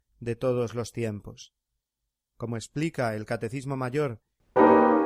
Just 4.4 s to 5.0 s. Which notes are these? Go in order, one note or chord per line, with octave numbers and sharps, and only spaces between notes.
A#3 D4 D#4 G4 B4
C#4
C4
C#4